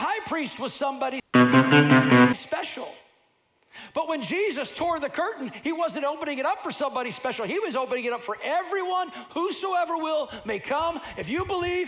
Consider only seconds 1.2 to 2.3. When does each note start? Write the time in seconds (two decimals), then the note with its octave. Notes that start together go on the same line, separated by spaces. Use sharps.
1.35 B2
1.53 C3
1.72 D3
1.91 C3
2.11 B2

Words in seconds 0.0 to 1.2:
high priest was somebody